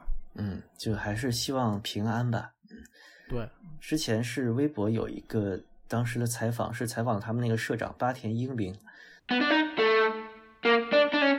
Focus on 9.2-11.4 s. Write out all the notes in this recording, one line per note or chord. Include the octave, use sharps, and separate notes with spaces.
B3
D4
D#4
A3
A#3
D4
D4
C#4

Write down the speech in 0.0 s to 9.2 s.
嗯，就还是希望平安吧。对，之前是微博有一个当时的采访，是采访他们那个社长八田英明，